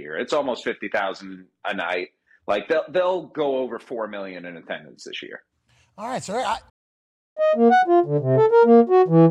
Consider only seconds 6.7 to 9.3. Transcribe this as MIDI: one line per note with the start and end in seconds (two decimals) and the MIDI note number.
7.39 7.52 75
7.56 7.68 58
7.71 7.82 78
7.88 7.99 65
8.06 8.17 50
8.20 8.36 48
8.37 8.46 69
8.51 8.63 70
8.65 8.80 58
8.89 9.02 66
9.08 9.25 52